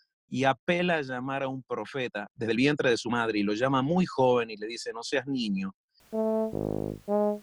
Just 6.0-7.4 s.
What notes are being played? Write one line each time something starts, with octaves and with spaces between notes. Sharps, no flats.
A3
G#1
G#3